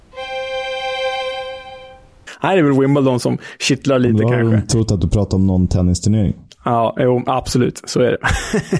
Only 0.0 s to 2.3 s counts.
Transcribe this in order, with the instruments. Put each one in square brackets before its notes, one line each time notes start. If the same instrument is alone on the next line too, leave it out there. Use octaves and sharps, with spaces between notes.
[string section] C5 G5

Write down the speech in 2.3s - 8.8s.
nej, det är väl Wimbledon som kittlar lite har kanske. de trott att du pratar om någon tennisturnering. Ja, jo, absolut. Så är det.